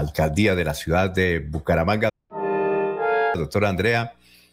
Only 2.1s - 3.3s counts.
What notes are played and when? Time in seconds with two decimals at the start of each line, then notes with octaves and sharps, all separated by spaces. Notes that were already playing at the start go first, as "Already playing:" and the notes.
2.32 E2 D#3 G3 F4 D#5 A5
2.95 A4 A#4 C#5 F5 G#5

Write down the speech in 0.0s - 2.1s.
alcaldía de la ciudad de Bucaramanga.